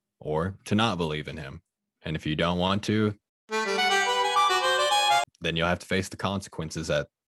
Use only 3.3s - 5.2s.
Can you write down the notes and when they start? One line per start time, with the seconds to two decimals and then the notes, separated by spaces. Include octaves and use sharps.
3.51 A3
3.66 G3
3.78 F#5
3.90 G4
4.07 B4
4.23 G#5
4.36 D6
4.49 F#4
4.62 C5
4.78 D5
4.91 G#5
5.10 F5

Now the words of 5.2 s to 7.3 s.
then you'll have to face the consequences at